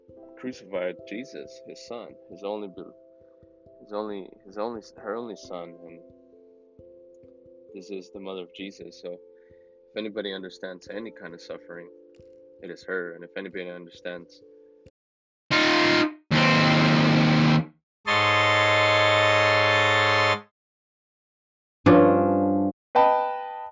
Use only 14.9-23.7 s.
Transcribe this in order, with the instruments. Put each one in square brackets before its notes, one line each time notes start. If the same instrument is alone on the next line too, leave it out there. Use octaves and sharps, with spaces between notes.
[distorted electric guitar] D#4 F4
D#2 C4
[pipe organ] G#2 A4 C#5 D#5 C6 A6
[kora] G2 F3 C#4 D4
[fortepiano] B4 D#5 G5 A5 B5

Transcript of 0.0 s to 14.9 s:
crucified Jesus, his son, his only, his only, his only, her only son, and this is the mother of Jesus. So, if anybody understands any kind of suffering, it is her. And if anybody understands,